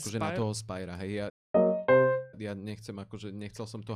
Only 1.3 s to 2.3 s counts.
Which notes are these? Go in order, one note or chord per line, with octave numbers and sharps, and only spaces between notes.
F#3 A#3 D#5
C3 C5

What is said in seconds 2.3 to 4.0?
ja nechcem, akože nechcel som to